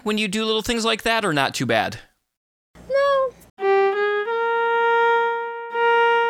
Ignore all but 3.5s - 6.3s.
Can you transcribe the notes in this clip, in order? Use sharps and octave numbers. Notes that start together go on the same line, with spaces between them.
G4
G#4
A#4
A#4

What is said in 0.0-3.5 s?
when you do little things like that, or not too bad? No,